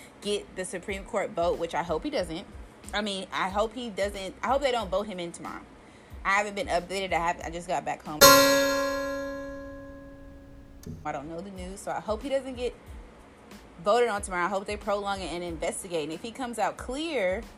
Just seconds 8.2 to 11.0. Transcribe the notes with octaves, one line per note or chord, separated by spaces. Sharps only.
C#4 A#4 C5 C#6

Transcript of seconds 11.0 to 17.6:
I don't know the news, so I hope he doesn't get voted on tomorrow. I hope they prolong it and investigate. And if he comes out clear,